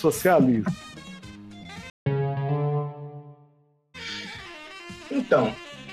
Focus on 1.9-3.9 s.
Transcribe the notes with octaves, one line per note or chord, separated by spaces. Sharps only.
C#3
C#3
D3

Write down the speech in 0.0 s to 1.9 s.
socialismo?